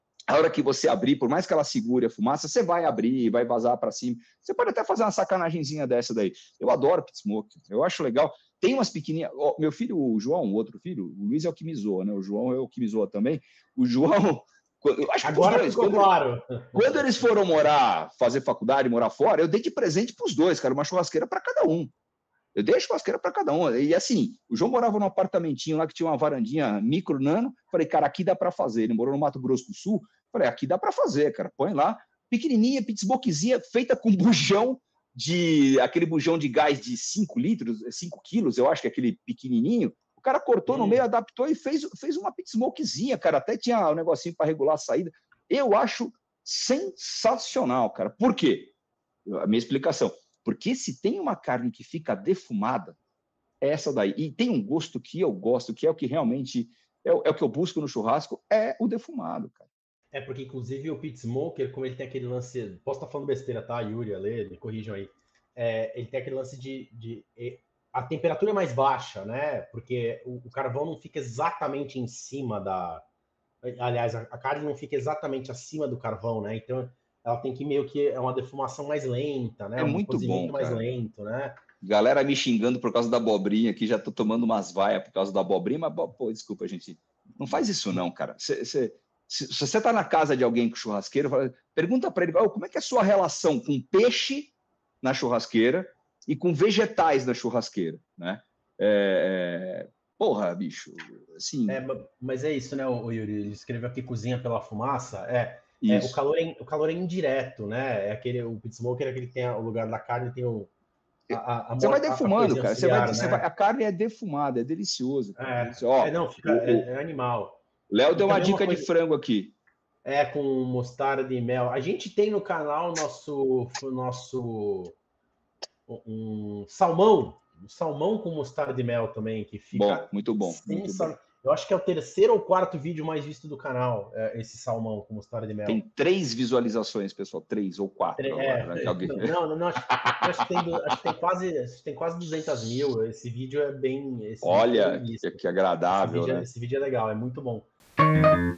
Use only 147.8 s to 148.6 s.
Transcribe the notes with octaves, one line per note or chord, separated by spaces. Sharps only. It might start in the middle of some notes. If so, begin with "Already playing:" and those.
D#3 C#5
F2
D#5
F2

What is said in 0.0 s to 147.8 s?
a hora que você abrir, por mais que ela segure a fumaça, você vai abrir, vai vazar para cima. Você pode até fazer uma sacanagemzinha dessa daí. Eu adoro pit smoke, eu acho legal. Tem umas pequenininhas. Oh, meu filho, o João, o outro filho, o Luiz é o que me zoa, né? O João é o que me zoa também. O João, Acho Agora dois, ficou quando, claro. Quando eles foram morar, fazer faculdade, morar fora, eu dei de presente para os dois, cara, uma churrasqueira para cada um. Eu dei a churrasqueira para cada um. E assim, o João morava num apartamentinho lá que tinha uma varandinha micro nano. Falei, cara, aqui dá para fazer. Ele morou no Mato Grosso do Sul. Falei, aqui dá para fazer, cara. Põe lá, pequenininha, pitsboquezinha, feita com bujão de aquele bujão de gás de 5 litros, 5 quilos, eu acho que é aquele pequenininho cara cortou hum. no meio, adaptou e fez, fez uma pit smokezinha, cara. Até tinha um negocinho para regular a saída. Eu acho sensacional, cara. Por quê? A minha explicação. Porque se tem uma carne que fica defumada, é essa daí. E tem um gosto que eu gosto, que é o que realmente é o, é o que eu busco no churrasco, é o defumado, cara. É porque, inclusive, o pit smoker, como ele tem aquele lance. Posso estar falando besteira, tá, Yuri, Ale, me corrijam aí. É, ele tem aquele lance de, de a temperatura é mais baixa, né? Porque o, o, carvão não fica exatamente em cima da. Aliás, a, a, carne não fica exatamente acima do carvão, né? Então ela tem que meio que é uma defumação mais lenta, né? É um muito bom, mais lento, né? Galera me xingando por causa da abobrinha aqui, já tô tomando umas vaias por causa da abobrinha, mas, pô, desculpa, gente. Não faz isso, não, cara. Cê, cê, se, se, você tá na casa de alguém com churrasqueira, pergunta para ele oh, como é que é a sua relação com peixe na churrasqueira e com vegetais na churrasqueira, né? É, é, porra, bicho, assim... É, mas é isso, né, o Yuri? Ele escreveu aqui cozinha pela fumaça, é... é o, calor é, o calor é indireto, né? É aquele, o pit smoker é aquele que tem o lugar da carne, tem o, a, a, você vai defumando, cara. Você vai, né? você vai, a carne é defumada, é delicioso. É, Ó, é, não, fica, o, é, é animal. Léo deu uma dica de frango aqui. É, com mostarda e mel. A gente tem no canal nosso, nosso um salmão, um salmão com mostarda de mel também, que fica. Bom, muito bom. Muito bom. Eu acho que é o terceiro ou quarto vídeo mais visto do canal, é, esse salmão com mostarda de mel. Tem três visualizações, pessoal, três ou quatro. Agora, é, né? Alguém... Não, não, não acho, acho, que tem, acho, que tem, quase, tem quase 200 mil. Esse vídeo é bem. Olha, que, que, agradável. Esse vídeo, é, né? esse vídeo é legal, é muito bom.